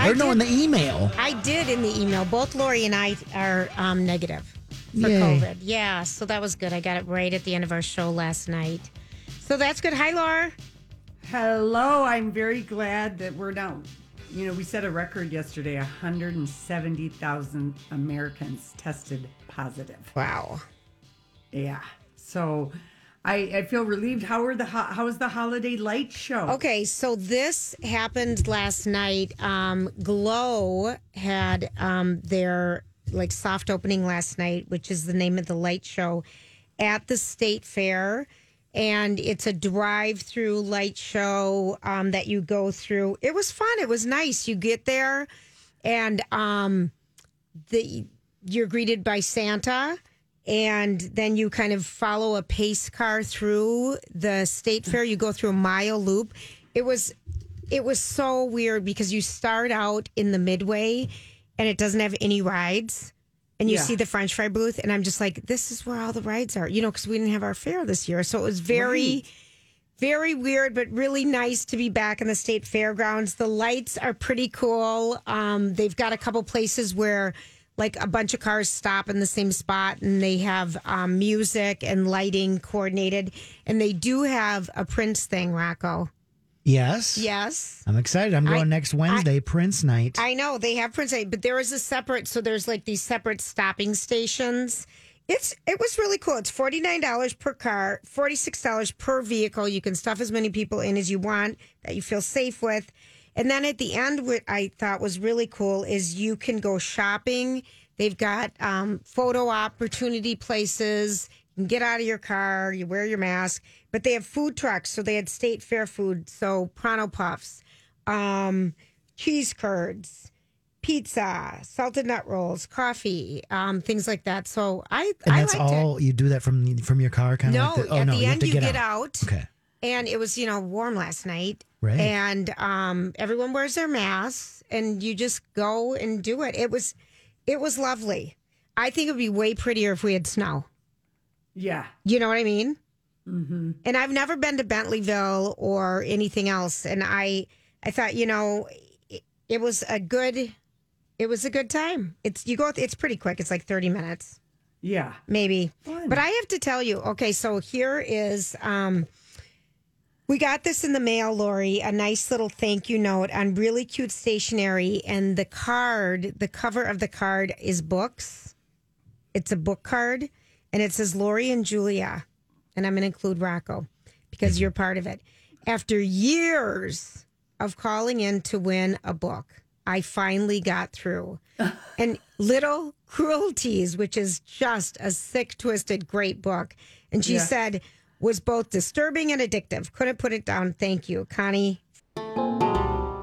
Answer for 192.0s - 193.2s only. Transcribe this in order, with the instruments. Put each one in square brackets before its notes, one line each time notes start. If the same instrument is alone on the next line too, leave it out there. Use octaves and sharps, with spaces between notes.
[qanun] A3
[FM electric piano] A#2 C4 [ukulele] G#5
[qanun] F#3 G#3 [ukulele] E4 A5
[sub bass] C2 [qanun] G3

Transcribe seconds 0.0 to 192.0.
I or no, in did. the email. I did in the email. Both Lori and I are um, negative for Yay. COVID. Yeah, so that was good. I got it right at the end of our show last night. So that's good. Hi, Laura. Hello, I'm very glad that we're now, you know, we set a record yesterday 170,000 Americans tested positive. Wow. Yeah. So I, I feel relieved. How are the ho- how was the holiday light show? Okay, so this happened last night. Um, Glow had um, their like soft opening last night, which is the name of the light show at the state fair. And it's a drive-through light show um, that you go through. It was fun. It was nice. You get there, and um, the you're greeted by Santa, and then you kind of follow a pace car through the state fair. You go through a mile loop. It was it was so weird because you start out in the midway and it doesn't have any rides. And you Yeah. see the French fry booth, and I'm just like, this is where all the rides are, you know, because we didn't have our fair this year. So it was very, very weird, but really nice to be back in the state fairgrounds. The lights are pretty cool. Um, they've got a couple places where like a bunch of cars stop in the same spot and they have um, music and lighting coordinated. And they do have a Prince thing, Rocco. Yes. Yes. I'm excited. I'm going I- next Wednesday, Prince night. I know they have Prince Edward, but there is a separate. So there's like these separate stopping stations. It's it was really cool. It's forty nine dollars per car, forty six dollars per vehicle. You can stuff as many people in as you want that you feel safe with. And then at the end, what I thought was really cool is you can go shopping. They've got um, photo opportunity places. You can get out of your car. You wear your mask, but they have food trucks. So they had state fair food. So Pronto Pups, um, cheese curds, pizza, salted nut rolls, coffee, um, things like that. So I, and I that's all you do that from from your car, kind of No, like that? Oh at no, the you end you get, get out. out. Okay. And it was, you know, warm last night. Right. And um, everyone wears their masks, and you just go and do it. It was, it was lovely. I think it would be way prettier if we had snow. Yeah. You know what I mean? Mm-hmm. And I've never been to Bentleyville or anything else, and I, I thought, you know, it, it was a good, it was a good time. It's you go, it's pretty quick. It's like thirty minutes Yeah. maybe. Fun. But I have to tell you, okay, so here is um we got this in the mail, Lori, a nice little thank you note on really cute stationery. And the card, the cover of the card is books. It's a book card and it says Lori and Julia. And I'm going to include Rocco because you're part of it. After years of calling in to win a book, I finally got through. and Little Cruelties, which is just a sick, twisted, great book. And she Yeah. said, was both disturbing and addictive. Couldn't put it down. Thank you, Connie.